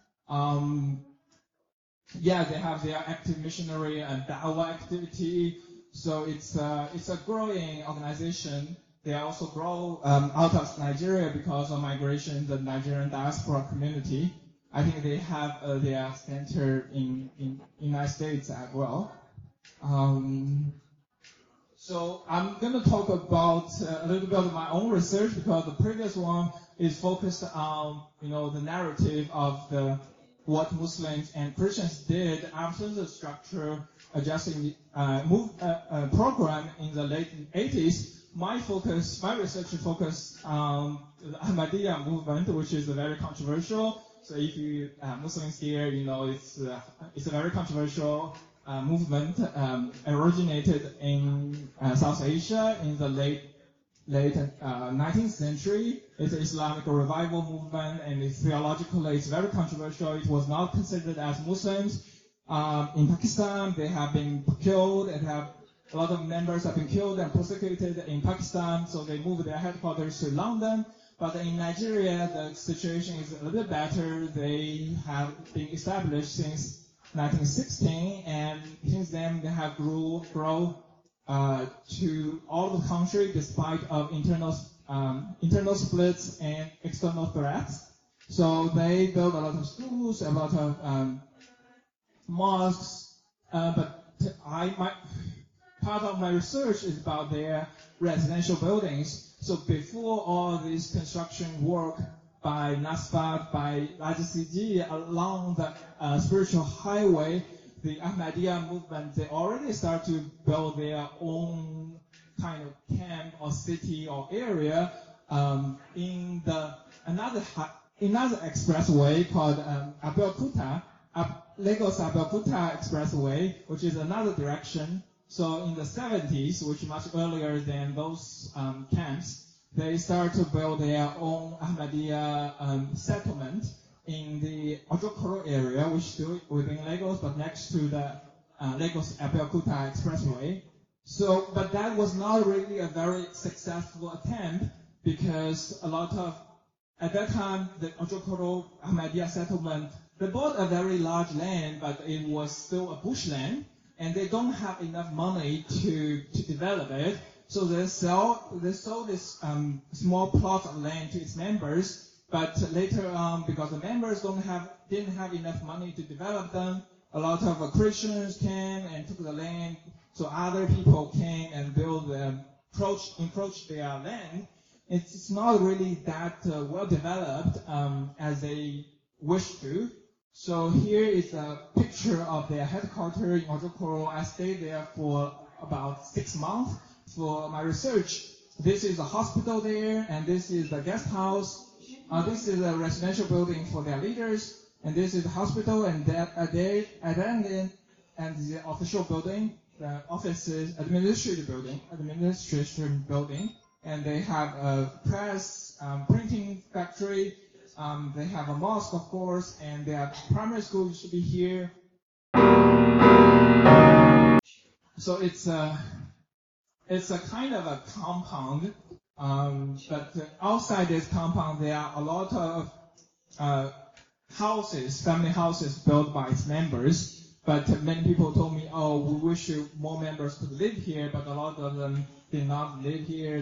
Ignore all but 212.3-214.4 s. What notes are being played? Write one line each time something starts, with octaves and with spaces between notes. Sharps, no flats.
E2 B2 G3 A#3
E2 B2 G3 A#3
D#2 C#3 F#3 A#3 D#4